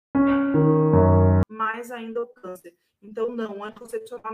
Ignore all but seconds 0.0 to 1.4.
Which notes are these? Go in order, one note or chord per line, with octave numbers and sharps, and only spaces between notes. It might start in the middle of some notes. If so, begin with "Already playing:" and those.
C#4
D#3
F#2